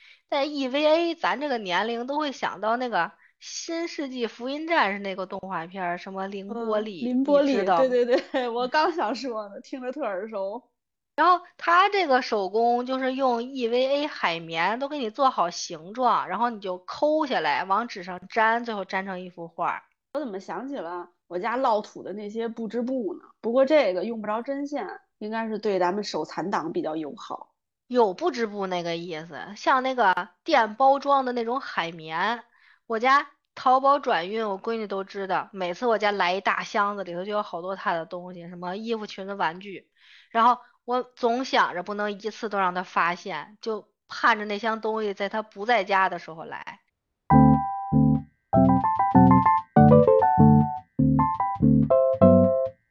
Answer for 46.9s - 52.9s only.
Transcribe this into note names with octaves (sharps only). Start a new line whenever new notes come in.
D2 D3 A3 C4 G5 B5
D2 D3 A3 C4
E2 B2 F#3 C4 E5 G5
G5 B5
A5 C6
G5 B5
E2 B2 F#3 C4 F#5 A5
A5 C6
A5 C6
F#2 D3 A3 D5 F#5
B4 D5
A4 C5
F#5 A5
F#2 D3 A3
D2 D3 A3 C4
A5 C6
G5 B5
D2 D3 A3 C4
C5 E5
G2 F#3 B3 C5 E5